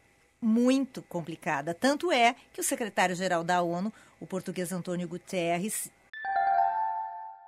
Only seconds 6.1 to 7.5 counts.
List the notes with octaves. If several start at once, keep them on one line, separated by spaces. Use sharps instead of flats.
A6
G5
F5
G5
A5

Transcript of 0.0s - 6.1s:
muito complicada. Tanto é que o secretário-geral da ONU, o português Antônio Guterres,